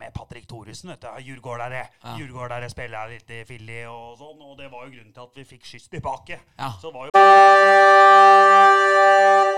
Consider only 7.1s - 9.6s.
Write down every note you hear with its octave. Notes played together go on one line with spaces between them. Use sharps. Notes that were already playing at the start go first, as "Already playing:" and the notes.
G4 D5